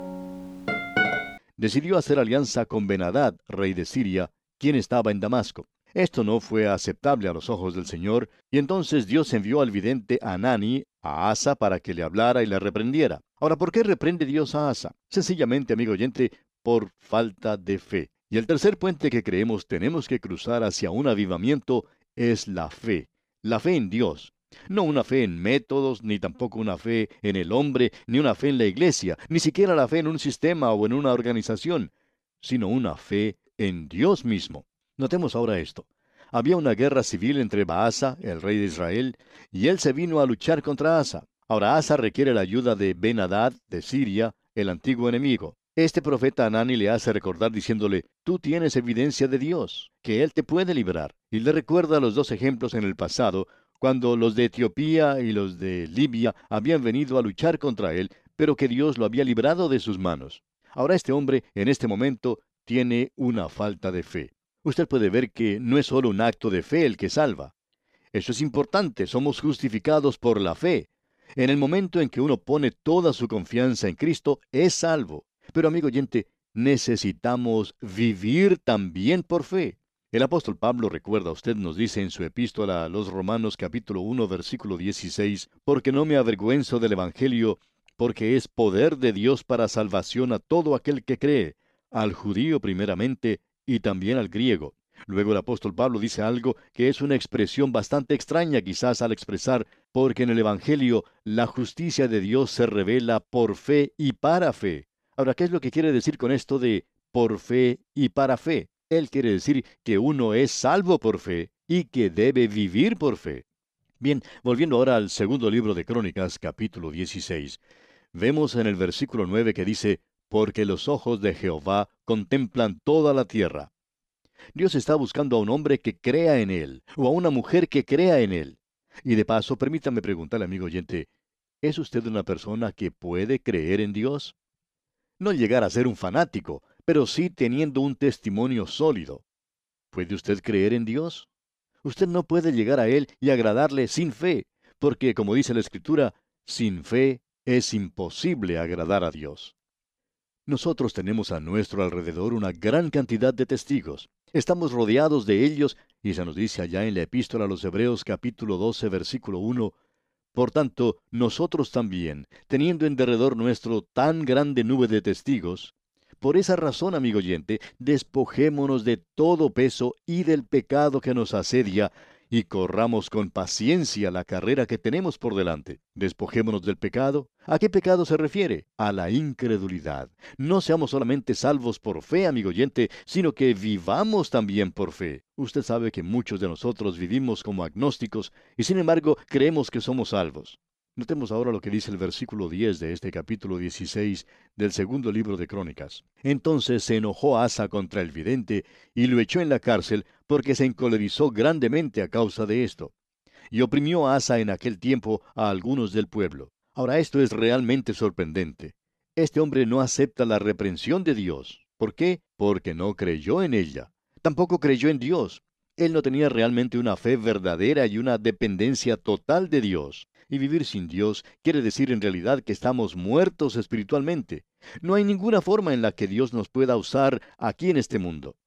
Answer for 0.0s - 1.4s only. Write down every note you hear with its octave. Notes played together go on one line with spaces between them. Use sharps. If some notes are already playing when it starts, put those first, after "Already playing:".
Already playing: F#3 C#4
F5
F#5
F5
F#5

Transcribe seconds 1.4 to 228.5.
decidió hacer alianza con Benadad, rey de Siria, quien estaba en Damasco. Esto no fue aceptable a los ojos del Señor, y entonces Dios envió al vidente Anani a Asa para que le hablara y le reprendiera. Ahora, ¿por qué reprende Dios a Asa? Sencillamente, amigo oyente, por falta de fe. Y el tercer puente que creemos tenemos que cruzar hacia un avivamiento es la fe. La fe en Dios. No una fe en métodos, ni tampoco una fe en el hombre, ni una fe en la iglesia, ni siquiera la fe en un sistema o en una organización, sino una fe en Dios mismo. Notemos ahora esto. Había una guerra civil entre Baasa, el rey de Israel, y él se vino a luchar contra Asa. Ahora Asa requiere la ayuda de Ben-Hadad, de Siria, el antiguo enemigo. Este profeta Anani le hace recordar diciéndole, tú tienes evidencia de Dios, que Él te puede librar. Y le recuerda los dos ejemplos en el pasado, cuando los de Etiopía y los de Libia habían venido a luchar contra él, pero que Dios lo había librado de sus manos. Ahora este hombre, en este momento, tiene una falta de fe. Usted puede ver que no es solo un acto de fe el que salva. Eso es importante, somos justificados por la fe. En el momento en que uno pone toda su confianza en Cristo, es salvo. Pero amigo oyente, necesitamos vivir también por fe. El apóstol Pablo, recuerda usted, nos dice en su epístola a los Romanos capítulo 1 versículo 16, porque no me avergüenzo del Evangelio, porque es poder de Dios para salvación a todo aquel que cree, al judío primeramente y también al griego. Luego el apóstol Pablo dice algo que es una expresión bastante extraña quizás al expresar, porque en el Evangelio la justicia de Dios se revela por fe y para fe. Ahora, ¿qué es lo que quiere decir con esto de por fe y para fe? Él quiere decir que uno es salvo por fe y que debe vivir por fe. Bien, volviendo ahora al segundo libro de Crónicas, capítulo 16, vemos en el versículo 9 que dice, porque los ojos de Jehová contemplan toda la tierra. Dios está buscando a un hombre que crea en Él, o a una mujer que crea en Él. Y de paso, permítame preguntarle, amigo oyente, ¿es usted una persona que puede creer en Dios? No llegar a ser un fanático, pero sí teniendo un testimonio sólido. ¿Puede usted creer en Dios? Usted no puede llegar a Él y agradarle sin fe, porque, como dice la Escritura, sin fe es imposible agradar a Dios. Nosotros tenemos a nuestro alrededor una gran cantidad de testigos. Estamos rodeados de ellos, y se nos dice allá en la epístola a los Hebreos capítulo 12 versículo 1, Por tanto, nosotros también, teniendo en derredor nuestro tan grande nube de testigos, por esa razón, amigo oyente, despojémonos de todo peso y del pecado que nos asedia, y corramos con paciencia la carrera que tenemos por delante. Despojémonos del pecado. ¿A qué pecado se refiere? A la incredulidad. No seamos solamente salvos por fe, amigo oyente, sino que vivamos también por fe. Usted sabe que muchos de nosotros vivimos como agnósticos y sin embargo creemos que somos salvos. Notemos ahora lo que dice el versículo 10 de este capítulo 16 del segundo libro de Crónicas. Entonces se enojó Asa contra el vidente y lo echó en la cárcel porque se encolerizó grandemente a causa de esto. y oprimió a Asa en aquel tiempo a algunos del pueblo. Ahora esto es realmente sorprendente. Este hombre no acepta la reprensión de Dios. ¿Por qué? Porque no creyó en ella. Tampoco creyó en Dios. Él no tenía realmente una fe verdadera y una dependencia total de Dios. Y vivir sin Dios quiere decir en realidad que estamos muertos espiritualmente. No hay ninguna forma en la que Dios nos pueda usar aquí en este mundo.